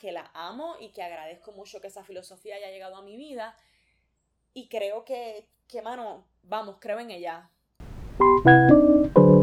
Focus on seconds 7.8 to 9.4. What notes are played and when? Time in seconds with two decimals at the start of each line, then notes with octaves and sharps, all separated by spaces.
8.19 B3 G4 B5 C6
8.45 C3 E4 B4 F#5 G#6
8.69 C4 D4 D#4 D5
9.16 D3 F#3 D4 G#4 B4 C5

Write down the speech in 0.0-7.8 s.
que la amo y que agradezco mucho que esa filosofía haya llegado a mi vida y creo que, que mano, vamos, creo en ella